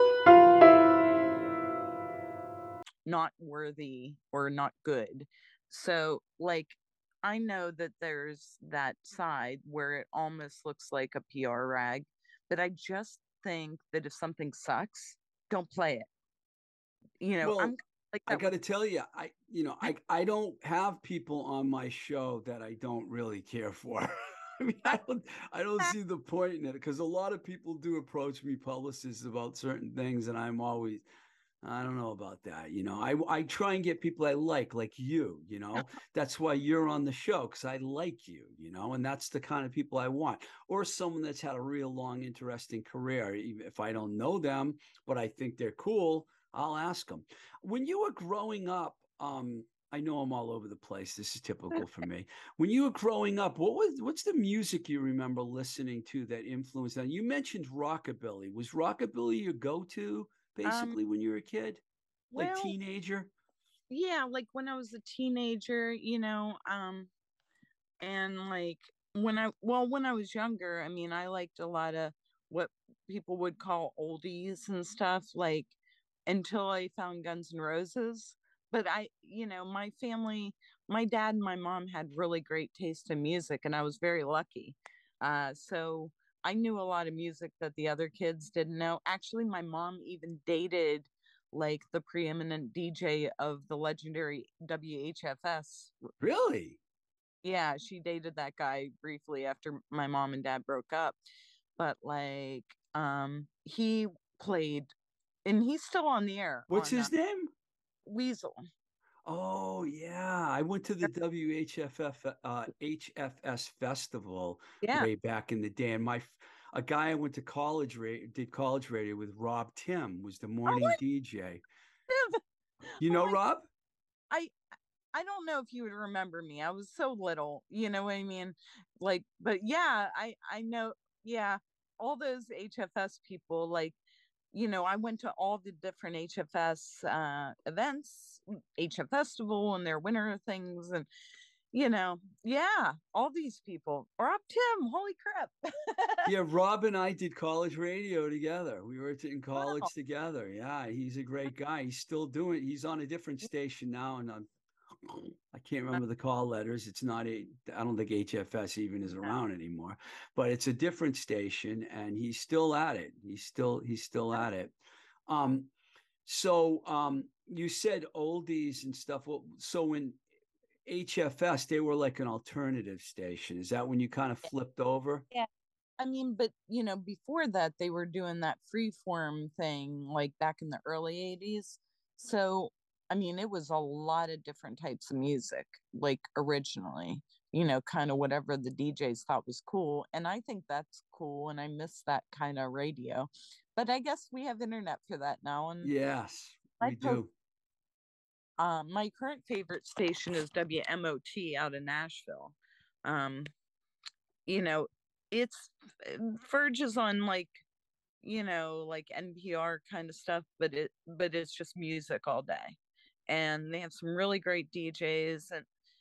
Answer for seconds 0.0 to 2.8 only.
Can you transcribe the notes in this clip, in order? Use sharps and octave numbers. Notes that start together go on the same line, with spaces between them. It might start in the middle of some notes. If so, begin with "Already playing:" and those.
Already playing: B4 B5
F4 F5
E4 E5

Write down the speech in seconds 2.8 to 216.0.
not worthy or not good. So, like, I know that there's that side where it almost looks like a PR rag, but I just think that if something sucks, don't play it you know, well, I'm like I got to tell you, I you know, I I don't have people on my show that I don't really care for. I mean, I don't, I don't ah. see the point in it because a lot of people do approach me, publicists, about certain things, and I'm always, I don't know about that. You know, I I try and get people I like, like you. You know, that's why you're on the show because I like you. You know, and that's the kind of people I want, or someone that's had a real long, interesting career. Even if I don't know them, but I think they're cool, I'll ask them. When you were growing up, um, I know I'm all over the place. This is typical for me. When you were growing up, what was what's the music you remember listening to that influenced that? You mentioned rockabilly. Was rockabilly your go-to basically um, when you were a kid? Like well, teenager? Yeah, like when I was a teenager, you know, um and like when I well, when I was younger, I mean, I liked a lot of what people would call oldies and stuff like until I found Guns N' Roses but I, you know, my family, my dad and my mom had really great taste in music, and I was very lucky. Uh, so I knew a lot of music that the other kids didn't know. Actually, my mom even dated like the preeminent DJ of the legendary WHFS. Really? Yeah, she dated that guy briefly after my mom and dad broke up. But like um he played and he's still on the air. What's his name? Weasel. Oh yeah, I went to the WHFF uh, HFS festival yeah. way back in the day, and my a guy I went to college did college radio with Rob Timm was the morning oh, DJ. you know oh, Rob? I I don't know if you would remember me. I was so little, you know what I mean? Like, but yeah, I I know. Yeah, all those HFS people like you know, I went to all the different HFS uh, events, HF Festival, and their winter things, and you know, yeah, all these people. Rob Timm, holy crap! yeah, Rob and I did college radio together. We were in college wow. together. Yeah, he's a great guy. He's still doing. He's on a different station now, and I'm I can't remember the call letters. It's not a, I don't think HFS even is around anymore, but it's a different station and he's still at it. He's still, he's still at it. Um, so um, you said oldies and stuff. Well, so when HFS, they were like an alternative station. Is that when you kind of flipped over? Yeah. I mean, but you know, before that, they were doing that freeform thing like back in the early 80s. So I mean, it was a lot of different types of music, like originally, you know, kind of whatever the DJs thought was cool. And I think that's cool. And I miss that kind of radio. But I guess we have internet for that now. And yes, we do. Um, my current favorite station is WMOT out in Nashville. Um, you know, it's verges on like you know like npr kind of stuff but it but it's just music all day and they have some really great DJs and